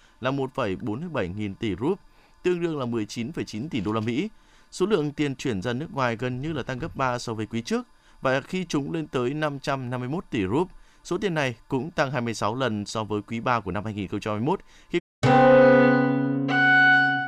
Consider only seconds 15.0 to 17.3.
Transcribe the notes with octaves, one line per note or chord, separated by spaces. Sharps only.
C#3 B3 C4
F#5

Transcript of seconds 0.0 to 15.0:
là 1,47 nghìn tỷ rúp, tương đương là 19,9 tỷ đô la Mỹ. Số lượng tiền chuyển ra nước ngoài gần như là tăng gấp 3 so với quý trước, và khi chúng lên tới 551 tỷ rúp, số tiền này cũng tăng 26 lần so với quý 3 của năm 2021 khi